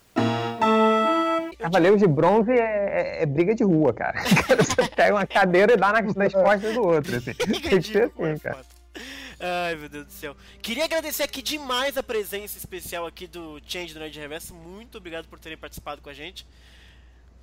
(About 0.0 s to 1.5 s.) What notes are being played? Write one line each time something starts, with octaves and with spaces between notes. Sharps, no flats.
A#2 E4
A3 E5 A5
E4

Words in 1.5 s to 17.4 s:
eu Cavaleiro de Bronze é, é- é briga de rua, cara. Você pega uma cadeira e dá nas, nas costas do outro, assim. Tem que ser Ridículo, é assim, cara. Ai, meu Deus do céu. Queria agradecer aqui demais a presença especial aqui do Change do Nerd Reverso. Muito obrigado por terem participado com a gente.